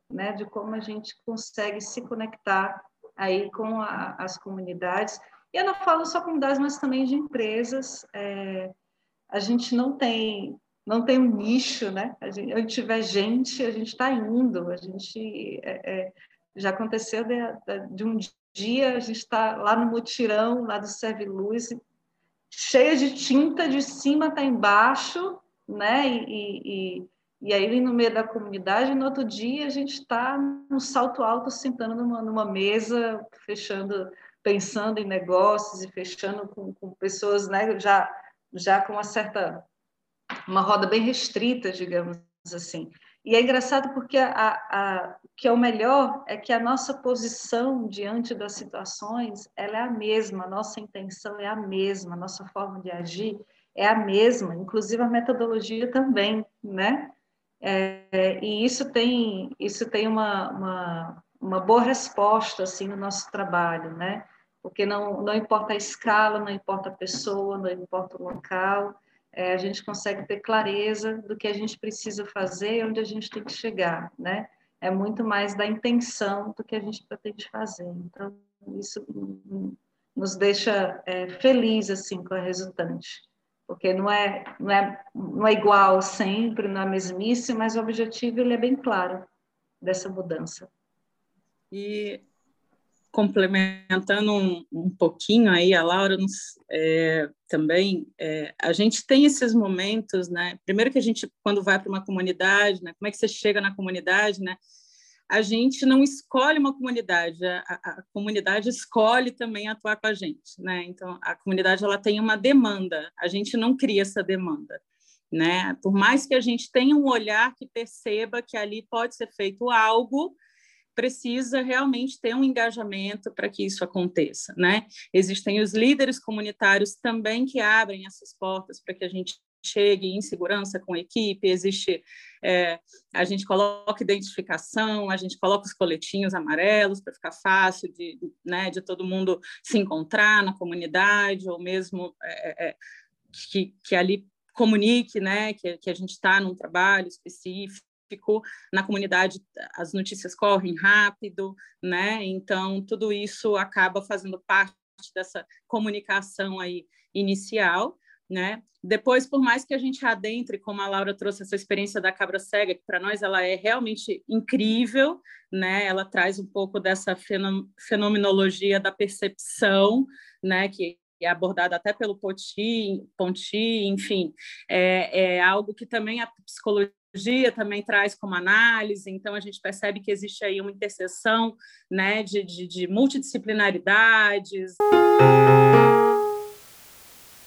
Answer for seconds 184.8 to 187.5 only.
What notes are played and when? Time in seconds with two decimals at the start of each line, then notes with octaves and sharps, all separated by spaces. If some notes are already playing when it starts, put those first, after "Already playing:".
Already playing: G#4
184.92 F4
185.19 C3
185.47 C3
185.73 A#3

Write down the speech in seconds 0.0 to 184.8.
né? de como a gente consegue se conectar aí com a, as comunidades. E eu não falo só comunidades, mas também de empresas. É, a gente não tem não tem um nicho, né? A gente, onde tiver gente, a gente está indo. A gente é, é, já aconteceu de, de, um dia a gente está lá no mutirão lá do Serve Luz, cheia de tinta de cima até embaixo, né? E, e, e aí, no meio da comunidade, no outro dia, a gente está num salto alto, sentando numa, numa mesa, fechando, pensando em negócios e fechando com, com pessoas né, já, já com uma certa, uma roda bem restrita, digamos assim. E é engraçado porque a, a, que é o melhor é que a nossa posição diante das situações ela é a mesma, a nossa intenção é a mesma, a nossa forma de agir é a mesma, inclusive a metodologia também, né? É, e isso tem, isso tem uma, uma, uma, boa resposta assim, no nosso trabalho, né? Porque não, não importa a escala, não importa a pessoa, não importa o local, é, a gente consegue ter clareza do que a gente precisa fazer e onde a gente tem que chegar, né? É muito mais da intenção do que a gente pretende fazer. Então, isso nos deixa é, feliz assim com a resultante porque não é, não é, não é igual sempre, não é mesmice, mas o objetivo ele é bem claro dessa mudança. E complementando um, um pouquinho aí, a Laura nos, é, também, é, a gente tem esses momentos, né? Primeiro que a gente, quando vai para uma comunidade, né? Como é que você chega na comunidade, né? A gente não escolhe uma comunidade, a, a, comunidade escolhe também atuar com a gente, né? Então, a comunidade ela tem uma demanda, a gente não cria essa demanda, né? Por mais que a gente tenha um olhar que perceba que ali pode ser feito algo, precisa realmente ter um engajamento para que isso aconteça, né? Existem os líderes comunitários também que abrem essas portas para que a gente chegue em segurança com equipe, existe, é, a gente coloca identificação, a gente coloca os coletinhos amarelos para ficar fácil de, né, de todo mundo se encontrar na comunidade, ou mesmo é, é, que, que ali comunique né, que, que a gente está num trabalho específico, na comunidade as notícias correm rápido, né? Então tudo isso acaba fazendo parte dessa comunicação aí inicial né? Depois, por mais que a gente adentre, como a Laura trouxe essa experiência da cabra cega, que para nós ela é realmente incrível, né? Ela traz um pouco dessa fenomenologia da percepção, né? Que é abordada até pelo Ponti, Ponti enfim, é, é algo que também a psicologia psicologia também traz como análise, então a gente percebe que existe aí uma interseção né, de, de, de, multidisciplinaridades